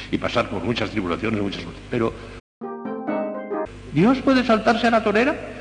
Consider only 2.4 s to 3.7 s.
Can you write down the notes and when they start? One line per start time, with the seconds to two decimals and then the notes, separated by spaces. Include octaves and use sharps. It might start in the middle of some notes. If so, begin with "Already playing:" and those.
2.61 A#3 G4
2.85 A3 C4 G5
3.07 G#3 C4 D4 D#4 E5 F#5
3.35 C5
3.51 D#4 F4 G4 G#4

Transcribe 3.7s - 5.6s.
Dios puede saltarse a la torera